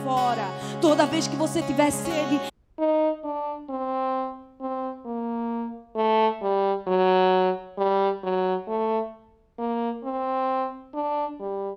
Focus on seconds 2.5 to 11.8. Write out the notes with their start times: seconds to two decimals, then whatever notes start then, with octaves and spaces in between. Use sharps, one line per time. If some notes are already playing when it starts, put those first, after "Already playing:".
2.79 D#4
3.24 D4
3.70 C4
4.61 C4
5.06 A#3
5.96 A3
6.42 G3
6.87 F#3
7.78 G3
8.23 F#3
8.68 A3
9.59 A#3
10.04 C4
10.94 D4
11.40 G3